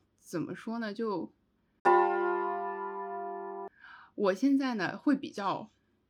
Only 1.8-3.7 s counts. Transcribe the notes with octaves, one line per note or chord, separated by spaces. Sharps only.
G3 F4 A5 B5